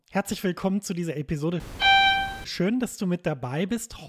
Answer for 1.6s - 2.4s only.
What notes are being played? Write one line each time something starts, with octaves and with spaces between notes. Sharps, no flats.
G5